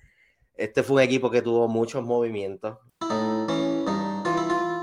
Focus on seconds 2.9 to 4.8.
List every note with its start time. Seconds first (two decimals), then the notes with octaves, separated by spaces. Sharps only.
3.02 E4
3.10 A2 D#4
3.48 E3 C#4
3.87 G2 D#4
4.25 E3 F4
4.37 E4
4.50 F4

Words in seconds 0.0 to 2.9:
Este fue un equipo que tuvo muchos movimientos.